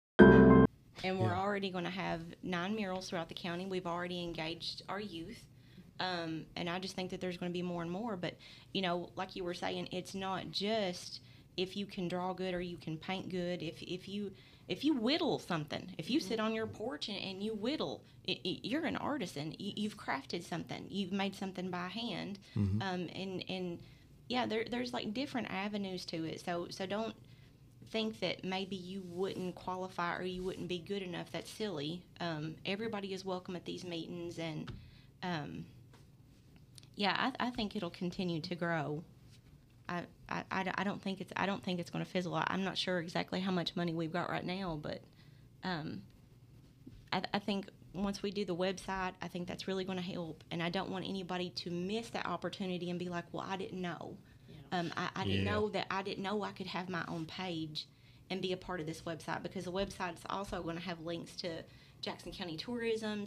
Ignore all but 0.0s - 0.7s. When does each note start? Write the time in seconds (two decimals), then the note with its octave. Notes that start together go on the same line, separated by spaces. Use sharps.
0.19 C2 C3 F#3 A3 G6
0.50 C6